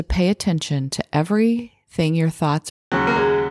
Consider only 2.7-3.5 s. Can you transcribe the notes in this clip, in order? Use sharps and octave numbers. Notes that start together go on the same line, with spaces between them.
D#2 C#3 F#3
A#3
G#3